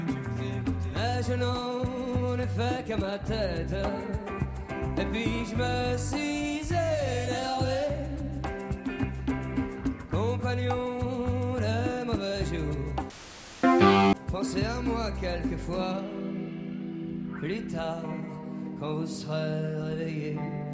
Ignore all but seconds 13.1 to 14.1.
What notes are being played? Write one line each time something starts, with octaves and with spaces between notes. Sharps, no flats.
C4 F4
G2 D4 G4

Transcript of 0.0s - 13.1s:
Mais je n'en fait qu'à ma tête, et puis je me suis énervé. Compagnon de mauvais jours,